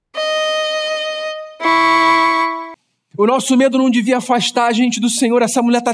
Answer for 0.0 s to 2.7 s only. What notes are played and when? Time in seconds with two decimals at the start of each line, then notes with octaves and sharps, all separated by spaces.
0.16 D#5
1.61 E4 C#6